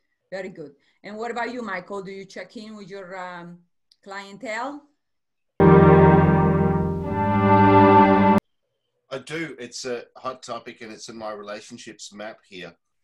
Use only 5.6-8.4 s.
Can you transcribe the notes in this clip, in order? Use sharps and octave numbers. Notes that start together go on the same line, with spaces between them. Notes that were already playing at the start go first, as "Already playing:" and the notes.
Already playing: F2 D#3 G3
G#2 G3 D4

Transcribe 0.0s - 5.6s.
Very good. And what about you, Michael? Do you check in with your um, clientele?